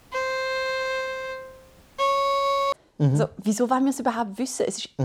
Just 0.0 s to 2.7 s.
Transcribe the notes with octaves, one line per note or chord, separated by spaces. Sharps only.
C5
C#5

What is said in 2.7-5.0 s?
Mhm. So, wieso wollen wir es überhaupt wissen? Es ist mhm.